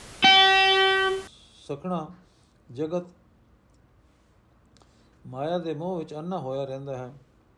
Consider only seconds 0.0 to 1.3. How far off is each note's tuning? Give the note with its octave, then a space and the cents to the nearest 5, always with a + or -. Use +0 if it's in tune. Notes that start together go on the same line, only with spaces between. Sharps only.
G4 -35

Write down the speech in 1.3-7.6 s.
ਸਖਣਾ ਜਗਤ ਮਾਇਆ ਦੇ ਮੋਹ ਵਿੱਚ ਅੰਨਾ ਹੋਇਆ ਰਹਿੰਦਾ ਹੈ।